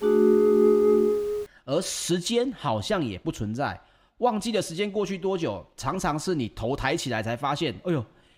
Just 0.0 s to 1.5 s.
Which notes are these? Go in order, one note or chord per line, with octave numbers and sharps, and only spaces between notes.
A3 D4 F#4 G#4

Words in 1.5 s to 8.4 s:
而时间好像也不存在，忘记的时间过去多久，常常是你头抬起来才发现，哎呦。